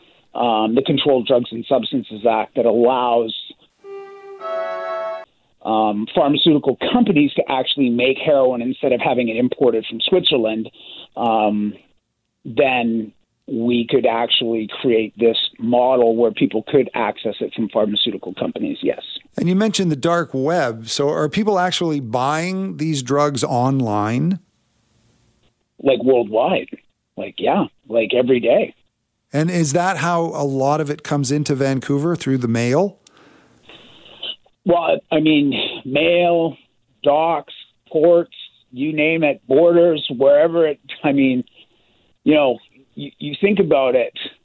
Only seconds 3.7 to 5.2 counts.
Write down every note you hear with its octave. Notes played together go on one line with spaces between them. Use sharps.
G4
F#4 A4 C#5 E5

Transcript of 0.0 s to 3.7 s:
um, the Controlled Drugs and Substances Act that allows